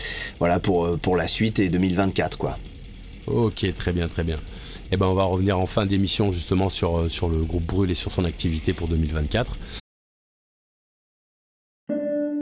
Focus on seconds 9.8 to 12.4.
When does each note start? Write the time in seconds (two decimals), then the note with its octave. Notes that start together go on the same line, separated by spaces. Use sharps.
11.90 D4